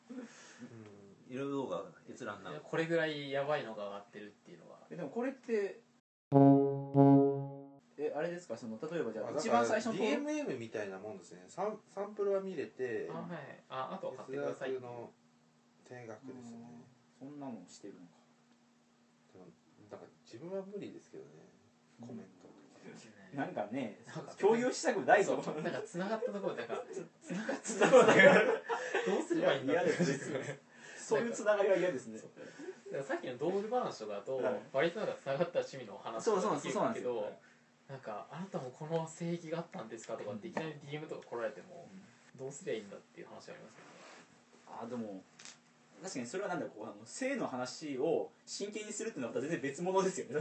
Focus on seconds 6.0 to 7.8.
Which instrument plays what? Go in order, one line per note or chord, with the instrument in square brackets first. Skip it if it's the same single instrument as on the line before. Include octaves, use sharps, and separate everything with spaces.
[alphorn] C#3
C#3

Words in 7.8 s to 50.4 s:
えあれですか？その例えばじゃあ一番最初の DMM みたいなもんですね。サンサンプルは見れてあはい。ああとは買って月ください。額の定額ですね。そんなのしてるのか。でもなんか自分は無理ですけどね。コメントなんかねなんか共有したくないぞ。なんか繋がったところでなんか繋がっつながりがどうすればいいんだ嫌って。ですねそういうつながりは嫌ですねさっきの道具話とかだと、はい。割となんか繋がった趣味の話そうそうとかできそうなんですよ。るけど なんかあなたもこの性癖があったんですかとかっていきなり DM とか来られても どうすりゃいいんだっていう話ありますけど。ねあでも確かにそれはなんだろうこうあの性の話を真剣にするっていうのはまた全然別物ですよね。